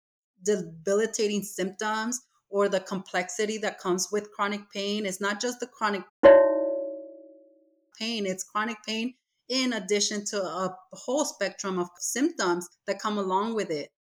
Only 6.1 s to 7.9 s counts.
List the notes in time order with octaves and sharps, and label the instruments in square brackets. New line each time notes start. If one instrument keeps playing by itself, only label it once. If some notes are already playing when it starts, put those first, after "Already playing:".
[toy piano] D#4 E4 F#4 C#5 D5 E5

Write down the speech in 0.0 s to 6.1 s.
debilitating symptoms or the complexity that comes with chronic pain, it's not just the chronic